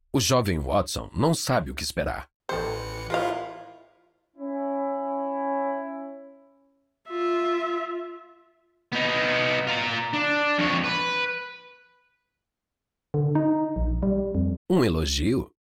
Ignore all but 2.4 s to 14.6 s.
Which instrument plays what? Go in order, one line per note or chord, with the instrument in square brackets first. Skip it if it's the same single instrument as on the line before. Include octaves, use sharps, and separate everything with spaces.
[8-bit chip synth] A1 E3 C#7 [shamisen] A4 C5
[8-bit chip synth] E4 F4 [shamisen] A#4 C5 F5
[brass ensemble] C#4 E4
[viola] F4 E5
[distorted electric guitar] B3 D#4
F4 A#5
D4
F2 C#5
B4
[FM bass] D3
D#4
A#1
G3
F2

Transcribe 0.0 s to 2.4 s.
O jovem Watson não sabe o que esperar.